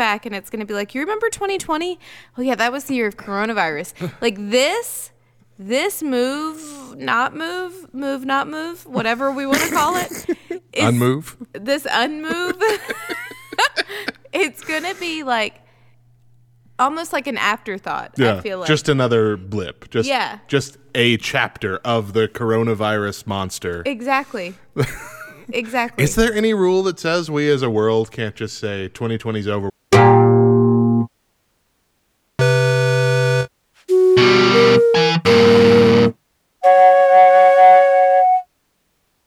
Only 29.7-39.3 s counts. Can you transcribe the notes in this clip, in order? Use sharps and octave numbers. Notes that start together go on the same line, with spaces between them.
A#2 G4
C3 B4
F#4
B2 G3
A#4
E3 G#5
G2 A#2 A#4
C#5 F#5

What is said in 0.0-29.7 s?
back and it's going to be like you remember 2020? Oh yeah, that was the year of coronavirus. like this this move, not move, move not move, whatever we want to call it. Unmove. This unmove. It's going to be like almost like an afterthought, Yeah, I feel like. just another blip. Just Yeah. just a chapter of the coronavirus monster. exactly. exactly. Is there any rule that says we as a world can't just say 2020's over,